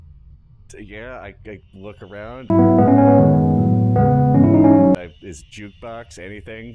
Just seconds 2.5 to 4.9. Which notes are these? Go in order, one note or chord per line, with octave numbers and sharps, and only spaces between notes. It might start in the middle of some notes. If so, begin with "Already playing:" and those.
Already playing: G#2 F#3 E4
B3
A2 G#3 B3
C#4
C#4
B3
F#2 D#3 G#3
A2 F#3
E2 C#3 G#3 B3
G#2 E3 G#3 C#4
E4
D#4
C#4
F#3